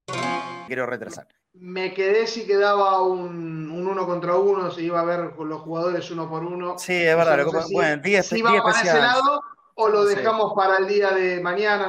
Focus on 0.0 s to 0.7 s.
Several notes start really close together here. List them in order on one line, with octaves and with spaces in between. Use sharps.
F#3 F3 A3 C#4